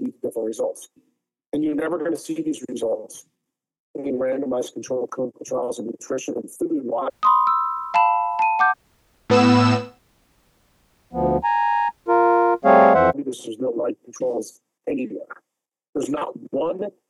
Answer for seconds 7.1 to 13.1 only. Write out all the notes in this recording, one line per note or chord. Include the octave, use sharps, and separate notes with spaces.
B5 C6 D#6
E6
F5 A5 B5 E7
A5 D#7
F#5 D6 G6
A2 B3 E6 E7
D2 F3 B3
G#5 A#5
F4 A#4
G3 A3 C4 G#4 C#5 F5
F2 E3 C5 E5 F#5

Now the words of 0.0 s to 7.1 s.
different results. And you're never going to see these results in randomized controlled clinical trials of nutrition and food. Why?